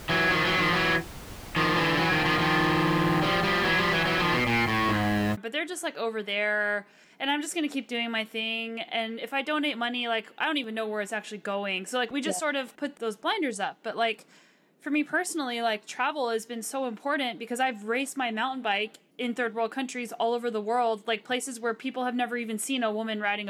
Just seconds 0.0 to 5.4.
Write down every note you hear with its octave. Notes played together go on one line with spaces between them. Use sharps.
E3 F#3
D#3 F3
E3 F#3
D#3 F3
E3 F#3
D#3 F3
D3 E3
E3 F#3
D#3 F3
D#3 F3
D#3 F3
F3 G3
F3 G3
E3 F#3
F3 G3
E3 F#3
E3 F#3
D#3 F3
B2
A#2
A2
G#2